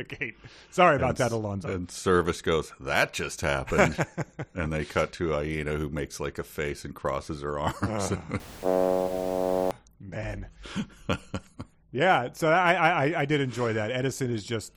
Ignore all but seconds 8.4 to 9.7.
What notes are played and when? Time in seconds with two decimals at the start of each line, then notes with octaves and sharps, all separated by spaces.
8.63 F#2
9.09 F#2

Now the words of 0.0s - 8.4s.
gate. Sorry about that, Alonzo. And Serviss goes, that just happened. and they cut to Aina, who makes like a face and crosses her arms.